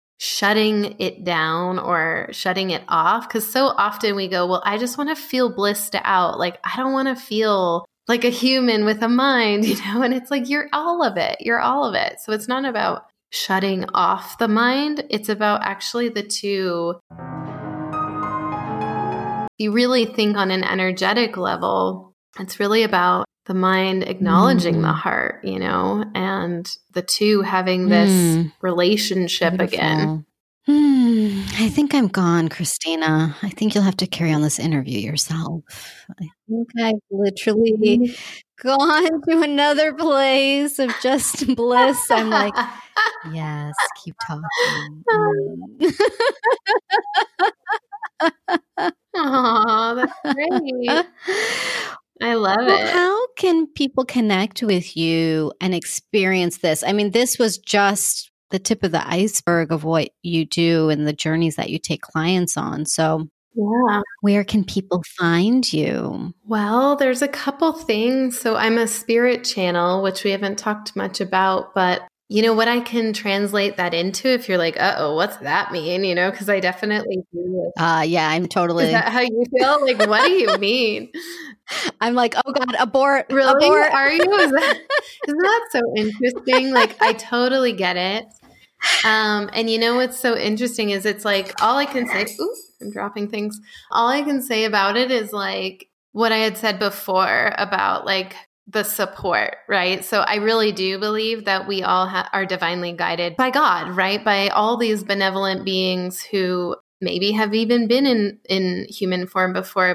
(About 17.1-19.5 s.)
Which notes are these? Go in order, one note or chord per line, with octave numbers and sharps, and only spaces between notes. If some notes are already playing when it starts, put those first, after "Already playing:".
Already playing: E2
C3
G#2
G#3
G#2
D#3
G#2 D#6
G#3
G#2 C6
D#3
C3 G#5
A3
C3 G#5
F#3
C3 G#5
A3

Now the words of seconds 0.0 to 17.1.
shutting it down or shutting it off. Cause so often we go, well, I just want to feel blissed out. Like, I don't want to feel like a human with a mind, you know? And it's like, you're all of it. You're all of it. So it's not about shutting off the mind. It's about actually the two.